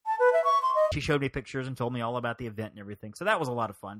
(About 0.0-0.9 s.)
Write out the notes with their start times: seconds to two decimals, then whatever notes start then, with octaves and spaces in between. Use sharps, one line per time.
0.06 A5
0.19 B4
0.33 E5
0.44 C#6
0.62 C6
0.75 D#5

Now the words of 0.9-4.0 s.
She showed me pictures and told me all about the event and everything. So that was a lot of fun.